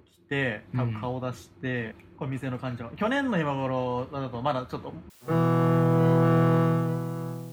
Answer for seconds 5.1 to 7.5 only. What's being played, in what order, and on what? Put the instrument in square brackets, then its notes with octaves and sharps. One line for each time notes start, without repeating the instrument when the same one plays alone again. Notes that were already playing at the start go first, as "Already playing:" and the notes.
[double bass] B2 E3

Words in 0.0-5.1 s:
て、多分顔出して、お店の感じは、去年の今頃だとまだちょっと、